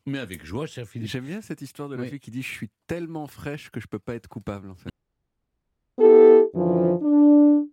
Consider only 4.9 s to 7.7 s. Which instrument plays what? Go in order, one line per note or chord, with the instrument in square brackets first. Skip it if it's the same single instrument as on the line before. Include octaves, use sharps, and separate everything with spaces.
[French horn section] B3 E4 G4 A4
F#2 D3 E3 F3
D4